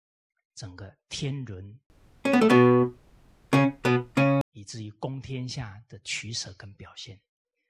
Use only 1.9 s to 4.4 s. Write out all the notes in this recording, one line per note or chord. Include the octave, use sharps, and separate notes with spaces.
C#4
B3
A3
B2 B3
C#3 C#4
B2 B3
C#3 C#4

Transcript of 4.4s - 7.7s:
以至于公天下的取舍跟表现，